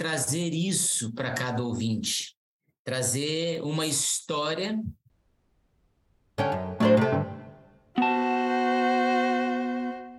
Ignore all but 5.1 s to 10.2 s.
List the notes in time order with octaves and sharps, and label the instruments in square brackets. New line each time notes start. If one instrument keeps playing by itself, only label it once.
[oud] D3 C#4 G4
F#2
[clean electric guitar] A2 [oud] F#3 D4 C5
[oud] C3 A3
[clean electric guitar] G2 D3
[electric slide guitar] B3 A5 [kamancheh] F#4 C5